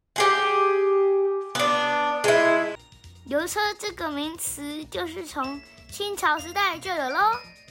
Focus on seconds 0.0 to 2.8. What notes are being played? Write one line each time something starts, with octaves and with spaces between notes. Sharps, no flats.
G4 G#4 F#5
B3 D4
G#3 E4